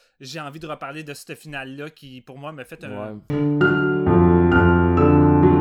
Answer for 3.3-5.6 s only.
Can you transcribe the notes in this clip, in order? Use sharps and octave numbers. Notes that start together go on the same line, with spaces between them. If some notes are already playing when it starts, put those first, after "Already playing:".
Already playing: D3
F#3 F6
F2
F2 F6
D3 E6
F#3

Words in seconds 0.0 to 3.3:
j'ai envie de reparler de cette finale-là qui, pour moi, m'a fait un, Ouais.